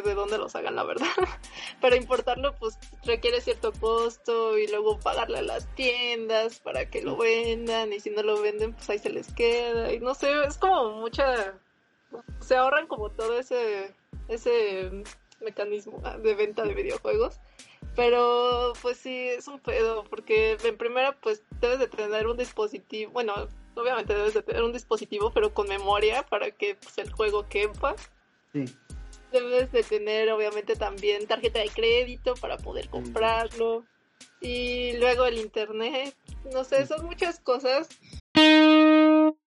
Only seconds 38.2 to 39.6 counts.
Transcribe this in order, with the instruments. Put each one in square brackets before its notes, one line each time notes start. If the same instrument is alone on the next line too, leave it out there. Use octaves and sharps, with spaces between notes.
[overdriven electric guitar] D#4